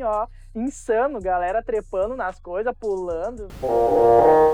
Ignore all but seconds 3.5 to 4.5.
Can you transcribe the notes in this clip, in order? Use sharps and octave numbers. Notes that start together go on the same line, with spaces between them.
C3
A#2
G2
A#2
D#3